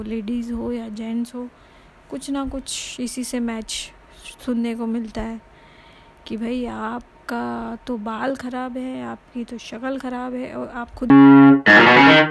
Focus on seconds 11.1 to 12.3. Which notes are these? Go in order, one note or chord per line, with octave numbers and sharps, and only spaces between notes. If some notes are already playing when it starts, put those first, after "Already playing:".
Already playing: C#3
G#2
A#2
B2
C#3
D#3